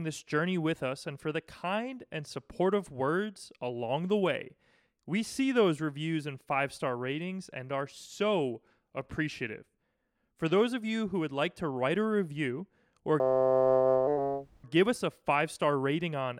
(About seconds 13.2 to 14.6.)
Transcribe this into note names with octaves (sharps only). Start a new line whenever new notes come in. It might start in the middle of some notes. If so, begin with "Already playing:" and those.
Already playing: C3
D3
C#3